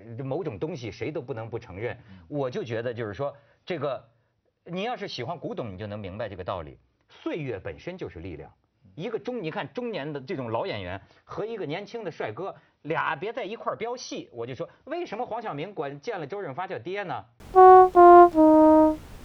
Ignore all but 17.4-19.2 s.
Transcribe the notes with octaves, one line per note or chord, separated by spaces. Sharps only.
F#4
F4
D#4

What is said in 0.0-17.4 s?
某种东西谁都不能不承认。我就觉得就是说，这个你要是喜欢古董，你就能明白这个道理。岁月本身就是力量，一个中你看中年的这种老演员和一个年轻的帅哥，俩别在一块儿飙戏，我就说为什么黄晓明管见了周润发叫爹呢？